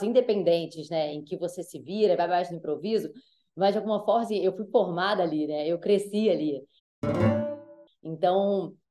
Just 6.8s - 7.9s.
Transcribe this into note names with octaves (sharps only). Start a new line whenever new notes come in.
D3
D#3
F3
A2
D4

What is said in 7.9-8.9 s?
Então,